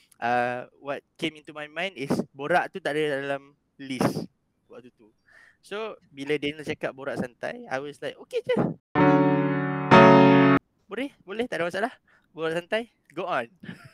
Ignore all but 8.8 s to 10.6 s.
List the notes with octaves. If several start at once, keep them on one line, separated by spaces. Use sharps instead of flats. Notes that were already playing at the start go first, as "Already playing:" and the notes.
D3 F#3 C#4
C#3 F#3 A3 C#4